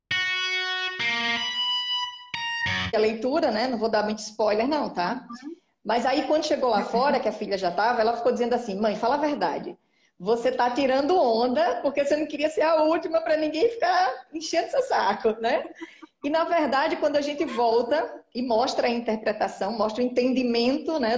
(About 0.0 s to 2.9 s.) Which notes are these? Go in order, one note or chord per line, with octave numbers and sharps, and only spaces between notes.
F#4
A#3
B5
A#5
F#2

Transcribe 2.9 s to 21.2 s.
a leitura, né? Não vou dar muito spoiler, não, tá? Mas aí, quando chegou lá fora, que a filha já estava, ela ficou dizendo assim: mãe, fala a verdade. Você tá tirando onda porque você não queria ser a última para ninguém ficar enchendo seu saco, né? E na verdade, quando a gente volta e mostra a interpretação, mostra o entendimento né,